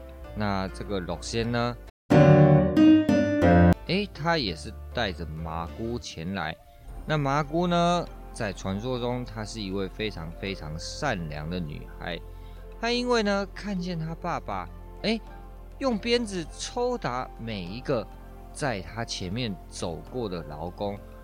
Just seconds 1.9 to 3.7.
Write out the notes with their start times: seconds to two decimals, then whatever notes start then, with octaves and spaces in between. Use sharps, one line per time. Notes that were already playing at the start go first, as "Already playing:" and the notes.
2.10 D#2 D3 F#3 D4
2.77 D#4
3.09 D4
3.42 F2 F3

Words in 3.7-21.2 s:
诶，他也是带着麻姑前来。那麻姑呢，在传说中，她是一位非常非常善良的女孩。她因为呢，看见她爸爸，诶，用鞭子抽打每一个在她前面走过的劳工。